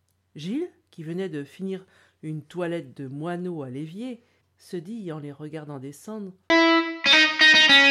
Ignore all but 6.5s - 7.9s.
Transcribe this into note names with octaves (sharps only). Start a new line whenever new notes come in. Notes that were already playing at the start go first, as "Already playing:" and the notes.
Already playing: E4
C#4
D#4
D#4
D#4
C#4